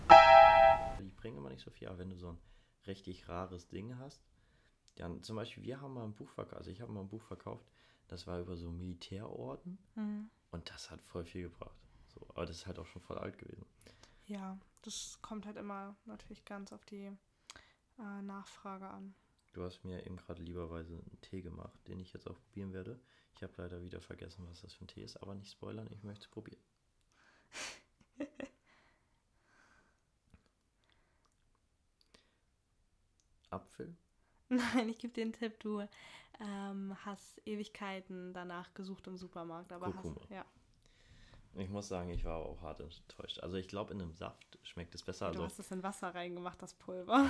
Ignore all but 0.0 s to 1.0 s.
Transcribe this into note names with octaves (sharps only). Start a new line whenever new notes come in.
E5 G5 G#5 A#5 E6